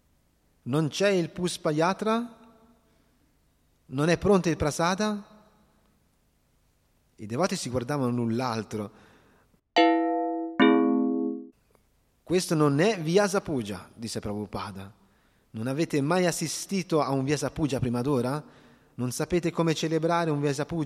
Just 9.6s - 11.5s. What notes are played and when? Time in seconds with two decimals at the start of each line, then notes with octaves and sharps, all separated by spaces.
9.76 E4 B4 F5 A5
10.60 A3 C4 E4 G#4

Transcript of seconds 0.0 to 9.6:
Non c'è il Puspayatra? Non è pronto il Prasada? I devoti si guardavano l'un l'altro.